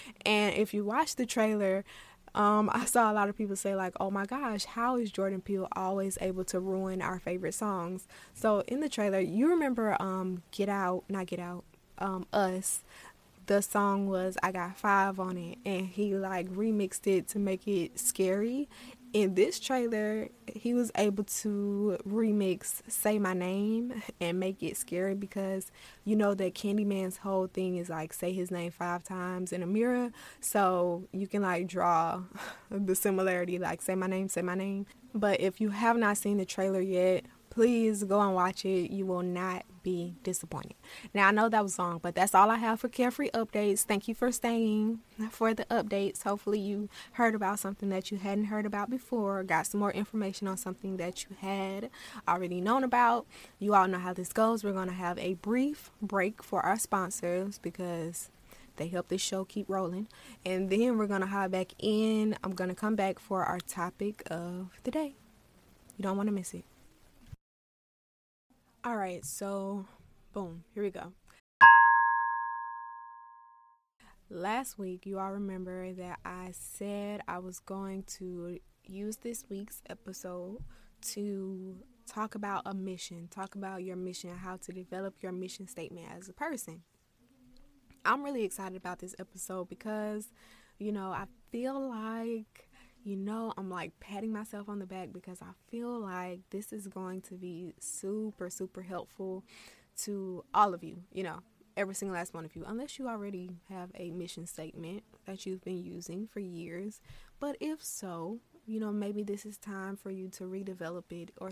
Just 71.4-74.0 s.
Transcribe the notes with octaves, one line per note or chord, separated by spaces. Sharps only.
A#5 C6 G#6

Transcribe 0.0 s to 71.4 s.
and if you watch the trailer um, I saw a lot of people say like, "Oh my gosh, how is Jordan Peele always able to ruin our favorite songs?" So in the trailer, you remember um, "Get Out," not "Get Out," um, "Us." The song was "I Got Five on it, and he like remixed it to make it scary, in this trailer, he was able to remix Say My Name and make it scary because you know that Candyman's whole thing is like say his name five times in a mirror. So you can like draw the similarity, like say my name, say my name. But if you have not seen the trailer yet, please go and watch it. You will not be disappointed. Now, I know that was long, but that's all I have for Carefree Updates. Thank you for staying for the updates. Hopefully, you heard about something that you hadn't heard about before, got some more information on something that you had already known about. You all know how this goes. We're going to have a brief break for our sponsors because they help this show keep rolling. And then we're going to hop back in. I'm going to come back for our topic of the day. You don't want to miss it. All right, so boom, here we go.